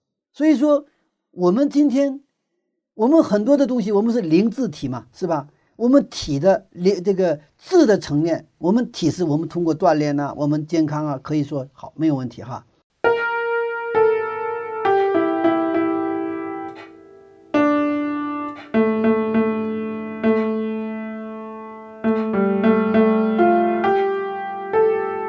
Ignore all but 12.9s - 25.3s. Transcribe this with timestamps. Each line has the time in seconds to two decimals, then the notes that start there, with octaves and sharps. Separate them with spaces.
13.04 A#4
13.95 A4
14.85 G4
15.15 E4
15.44 E4
15.74 E4
17.54 D4
18.74 A3
19.04 A3
19.34 A3
20.23 A3
22.04 A3
22.33 G3
22.64 A3
22.94 A3
23.38 F4
23.84 G4
24.73 A4